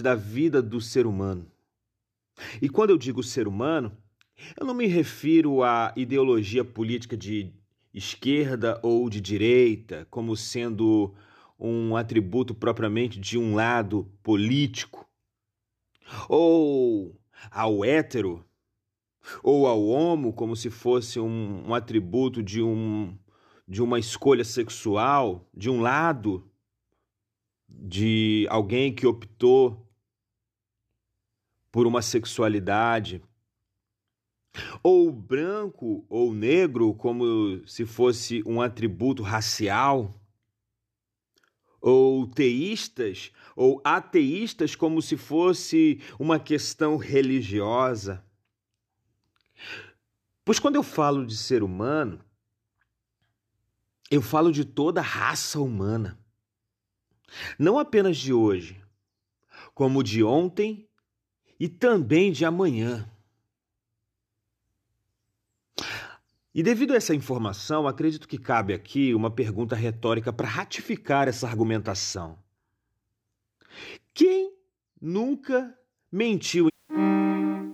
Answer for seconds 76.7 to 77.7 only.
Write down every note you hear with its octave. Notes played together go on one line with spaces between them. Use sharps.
G3 D#4